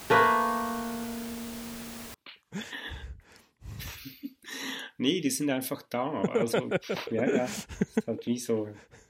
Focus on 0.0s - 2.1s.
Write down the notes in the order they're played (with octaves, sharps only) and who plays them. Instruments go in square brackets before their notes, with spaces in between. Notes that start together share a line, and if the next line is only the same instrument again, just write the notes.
[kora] A3 A#3 B4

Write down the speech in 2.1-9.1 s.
nee, die sind einfach da. Also, ja, ja. Ist halt wie so